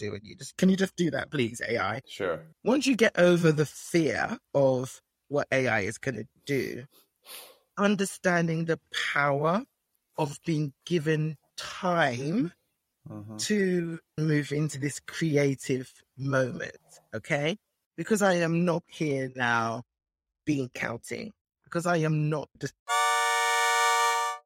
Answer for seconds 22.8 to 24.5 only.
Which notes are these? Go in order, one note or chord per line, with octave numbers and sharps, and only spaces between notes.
A#4 D5 F#5